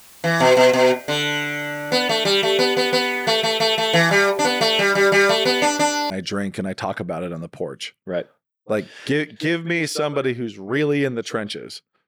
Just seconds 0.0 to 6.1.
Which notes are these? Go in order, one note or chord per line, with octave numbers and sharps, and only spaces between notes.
E3
B2
B2
B2
D3
B3
A3
G3
A3
B3
B3
B3
A3
A3
A3
A3
E3
G3
D4
B3
A3
G3
G3
G3
A3
B3
D4
D4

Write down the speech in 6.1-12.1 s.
I drink and I talk about it on the porch. Right. Like, give give me somebody who's really in the trenches.